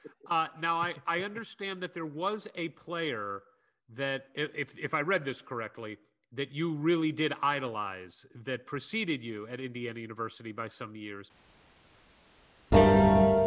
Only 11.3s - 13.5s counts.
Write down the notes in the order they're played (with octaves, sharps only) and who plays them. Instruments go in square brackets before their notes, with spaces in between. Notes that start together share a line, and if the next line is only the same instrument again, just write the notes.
[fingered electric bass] D1 G2 G3 [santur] A3 A#4 F5